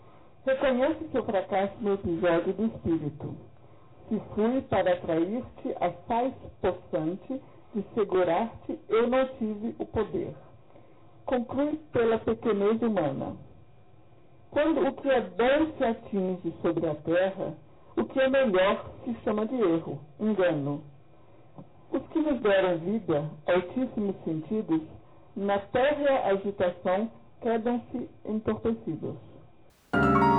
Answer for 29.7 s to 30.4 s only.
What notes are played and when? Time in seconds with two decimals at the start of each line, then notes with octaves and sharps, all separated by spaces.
29.93 D2 C#3 G3 F6
30.03 E6
30.15 C#6
30.21 A#5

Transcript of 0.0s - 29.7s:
Reconhece seu fracasso no episódio do espírito. Se fui para atrair-te a sais possante de segurar-te, eu não tive o poder. Conclui pela pequenez humana. Quando o que é bom se atinge sobre a terra, o que é melhor se chama de erro, engano os que nos deram vida, altíssimos sentidos, na terra agitação, quedam-se entorpecidos.